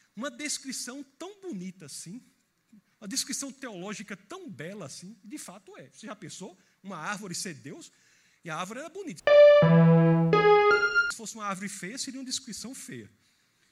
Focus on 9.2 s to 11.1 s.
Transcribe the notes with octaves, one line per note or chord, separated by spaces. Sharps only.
D5
E3
G#4
F6